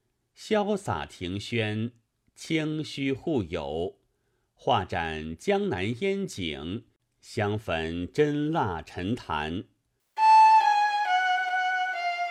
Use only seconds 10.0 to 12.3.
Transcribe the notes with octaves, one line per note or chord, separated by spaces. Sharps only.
A5
G#5
F#5
F#5
F5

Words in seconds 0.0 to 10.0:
潇洒庭轩。清虚互有，画展江南烟景，香焚真蜡沉檀。